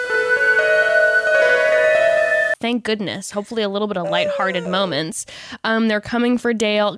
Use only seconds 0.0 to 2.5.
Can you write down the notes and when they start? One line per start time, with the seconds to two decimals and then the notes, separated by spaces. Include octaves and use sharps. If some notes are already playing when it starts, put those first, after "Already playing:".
Already playing: B4 F#6
0.10 A4
0.14 B4
0.37 C#5
0.59 D#5
0.82 E5
1.27 D#5
1.35 C#5
1.42 B4
1.49 C#5
1.61 B6
1.72 D#5 A6
1.84 D#5
1.95 E5
2.17 D#5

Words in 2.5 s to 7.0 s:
Thank goodness. Hopefully, a little bit of lighthearted moments. Um, they're coming for Dale.